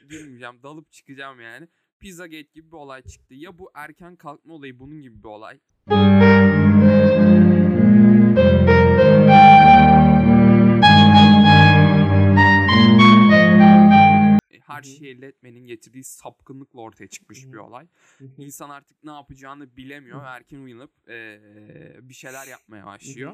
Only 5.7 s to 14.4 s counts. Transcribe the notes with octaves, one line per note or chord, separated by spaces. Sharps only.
G2 G3 G#4
A#4
G2 D#3 G#3
C5
G2 F3 G#3
A#2 G#3
F2 C3 G3 C5
A#4
G#2 D#3 G3 C5
G5
D#2 D#3 G3
A#2 G3
G2 D#3 G#3 G#5
G#5
G2 D#3 G3 G#5
G2 G3
A#5
A#2 G#3 C6
C#6
G#2 F3 G#3 D#5
G5
G2 D#3 G#3 G5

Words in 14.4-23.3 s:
E, Her Hı hı. şeyi etmenin getirdiği sapkınlıkla ortaya çıkmış Hı hı. bir olay. Hı hı. İnsan artık ne yapacağını bilemiyor Hı. ve erken uyanıp eee, bir şeyler yapmaya başlıyor.